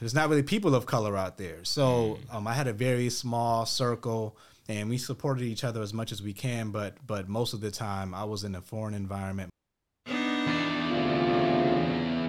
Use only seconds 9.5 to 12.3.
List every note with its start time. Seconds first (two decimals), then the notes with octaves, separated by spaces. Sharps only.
10.06 B3 D4 D#4
10.47 E2 D5
10.91 D2 C3 F4
11.30 C#3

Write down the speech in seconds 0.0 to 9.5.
There's not really people of color out there. So um, I had a very small circle, and we supported each other as much as we can. But but most of the time, I was in a foreign environment.